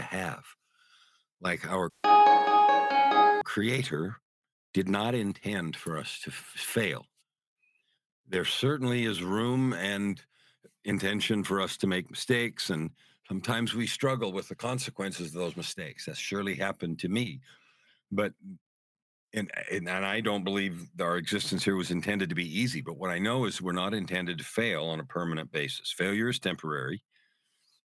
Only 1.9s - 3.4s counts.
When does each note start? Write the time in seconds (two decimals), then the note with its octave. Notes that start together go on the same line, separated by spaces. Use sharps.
2.04 G#4
2.26 C#5
2.47 G#4
2.69 C#5
2.90 C#4
3.11 G#4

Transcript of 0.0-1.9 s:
have. Like our